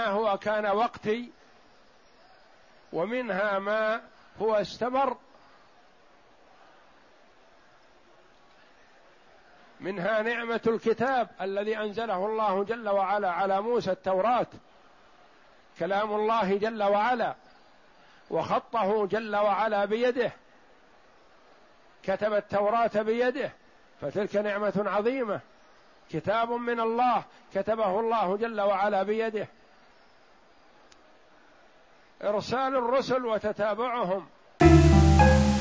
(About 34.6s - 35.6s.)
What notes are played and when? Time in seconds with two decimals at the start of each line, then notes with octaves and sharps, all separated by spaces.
34.61 D#2 D3 E4 F4
34.92 G3
35.19 C#2 C5 G#5